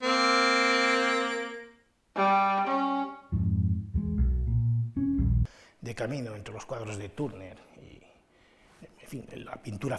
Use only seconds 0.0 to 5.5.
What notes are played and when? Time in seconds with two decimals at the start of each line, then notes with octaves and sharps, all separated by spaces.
0.03 A#3 C4
2.16 G3
2.67 C#4
3.32 F2 G#2 F3
3.94 E2 G3 G#3
4.18 B1
4.47 A#2
4.96 E1 C#4
5.18 A#1 D#2 G3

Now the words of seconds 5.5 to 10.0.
de camino entre los cuadros de Turner y la pintura